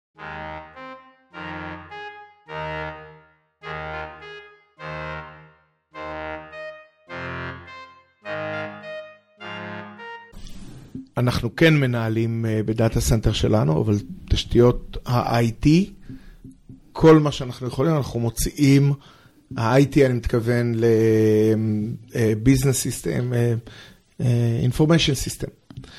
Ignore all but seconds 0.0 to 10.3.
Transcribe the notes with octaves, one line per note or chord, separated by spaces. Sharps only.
D#2 D#3 G#3
C4
F2 D#3 A#4
G#4
D#2 D#3 A#4
D#2 D#3 G#4
F4
G#4
D#2 D#3 C5
D#2 D#3 C5
D#5
F2 C3 F3 C5
C5
G#2 D#3 D#5
F5
D#5
G#2 F3 F5
A#4